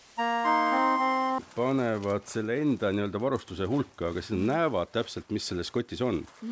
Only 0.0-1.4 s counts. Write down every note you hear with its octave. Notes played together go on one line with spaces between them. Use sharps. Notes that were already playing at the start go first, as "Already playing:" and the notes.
A#3 A#5
D#4 C6
C4
C4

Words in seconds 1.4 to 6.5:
panevad selle enda nii-öelda varustuse hulka, aga siis nad näevad täpselt, mis selles kotis on.